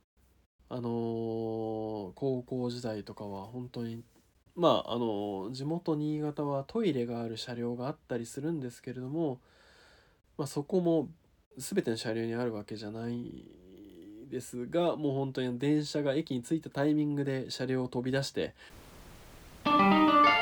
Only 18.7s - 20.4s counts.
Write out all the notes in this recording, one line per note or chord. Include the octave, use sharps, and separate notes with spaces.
D4
G3
D#4
D4
A4 F5